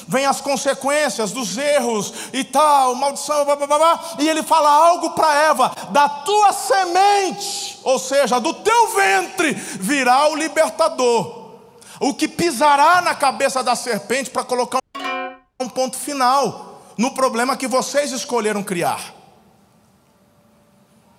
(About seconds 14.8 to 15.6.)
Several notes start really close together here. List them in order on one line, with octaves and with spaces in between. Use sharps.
C#4 F#4 C4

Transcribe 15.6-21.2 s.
um ponto final no problema que vocês escolheram criar.